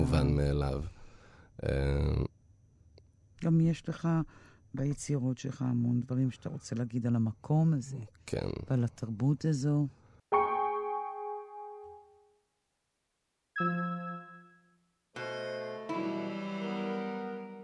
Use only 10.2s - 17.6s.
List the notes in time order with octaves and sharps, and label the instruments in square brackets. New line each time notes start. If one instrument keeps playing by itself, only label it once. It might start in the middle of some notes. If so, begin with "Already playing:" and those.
[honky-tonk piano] G#4 G5 C#6 C#7
[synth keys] F3 E6 G#6
[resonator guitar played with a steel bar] B2 [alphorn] A3 [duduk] C5 [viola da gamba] D#5
[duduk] B2 [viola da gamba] E3 F#3 G3 [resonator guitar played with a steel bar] E4
[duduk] B3 [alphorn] A#4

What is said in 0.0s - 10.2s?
מובן מאליו. Uh, גם יש לך ביצירות שלך המון דברים שאתה רוצה להגיד על המקום הזה. כן. ועל התרבות הזו.